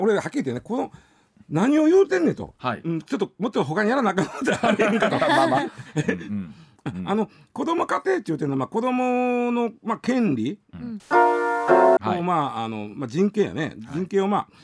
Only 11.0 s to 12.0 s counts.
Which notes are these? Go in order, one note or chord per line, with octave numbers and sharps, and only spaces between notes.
D4 F4 A#4
F#3 A3 C4 F4